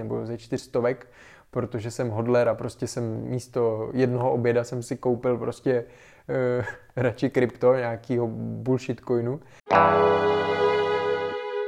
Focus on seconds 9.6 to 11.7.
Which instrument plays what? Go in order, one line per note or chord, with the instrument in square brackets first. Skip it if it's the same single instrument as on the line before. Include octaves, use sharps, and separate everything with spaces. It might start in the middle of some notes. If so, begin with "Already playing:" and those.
[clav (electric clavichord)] E2 G2 E3 [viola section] G#4 B4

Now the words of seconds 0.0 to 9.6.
nebo ze čtyř stovek, protože jsem hodler a prostě jsem místo jednoho oběda jsem si koupil prostě uh, radši krypto, nějakýho bullshit coinu.